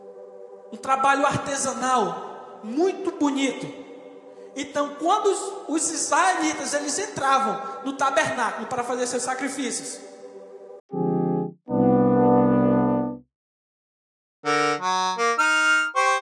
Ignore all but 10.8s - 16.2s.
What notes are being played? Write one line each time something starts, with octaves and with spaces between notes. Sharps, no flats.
D3 F3 G#3 C4 G4 G#4
C2 B3 D4
D3 A#4
F#3
A#3
D#4 F6
G4 C5 C#6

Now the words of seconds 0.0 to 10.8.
Um trabalho artesanal muito bonito. Então, quando os, os israelitas eles entravam no tabernáculo para fazer seus sacrifícios,